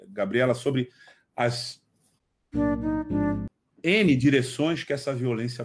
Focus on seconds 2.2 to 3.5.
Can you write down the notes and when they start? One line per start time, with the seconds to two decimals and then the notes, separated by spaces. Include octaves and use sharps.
2.54 B1 A2 F#3 A#3 D4
2.82 D#4
3.10 A1 G#2 F3 G#3 C4 D4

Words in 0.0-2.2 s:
é Gabriela, sobre as